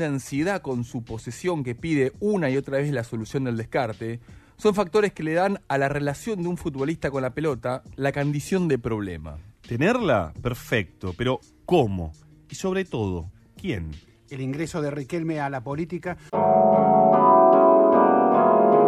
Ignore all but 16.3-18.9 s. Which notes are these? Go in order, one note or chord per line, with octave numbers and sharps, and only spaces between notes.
G#2 D#3 F#3 A3
D#3 F#3 A3 C#4
F#3 B3 E4 G4
G#3 C#4 E4
B2 G3 A#3
E3 G#3 C#4 F4
C3 D#3 G#3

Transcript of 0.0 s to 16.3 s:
ansiedad con su posesión que pide una y otra vez la solución del descarte, son factores que le dan a la relación de un futbolista con la pelota la condición de problema. Tenerla, perfecto, pero ¿cómo? Y sobre todo, ¿quién? El ingreso de Riquelme a la política